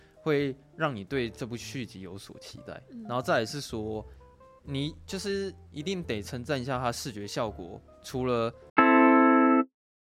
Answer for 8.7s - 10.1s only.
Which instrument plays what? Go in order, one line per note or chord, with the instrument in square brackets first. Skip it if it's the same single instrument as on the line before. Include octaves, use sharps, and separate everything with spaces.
[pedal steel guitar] C4 E4 A4